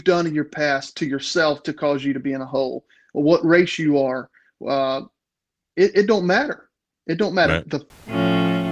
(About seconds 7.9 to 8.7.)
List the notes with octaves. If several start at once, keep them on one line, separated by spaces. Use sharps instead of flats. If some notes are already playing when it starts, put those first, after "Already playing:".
A2 F3 C#4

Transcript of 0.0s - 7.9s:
done in your past to yourself to cause you to be in a hole, what race you are, uh, it, it don't matter it don't matter. Right. The